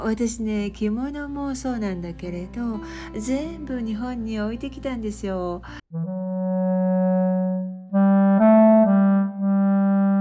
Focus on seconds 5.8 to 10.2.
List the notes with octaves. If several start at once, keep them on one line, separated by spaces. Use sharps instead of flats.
E3
F#3
G3
A3
G3
G3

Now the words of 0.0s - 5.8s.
私ね着物もそうなんだけれど全部日本に置いてきたんですよ。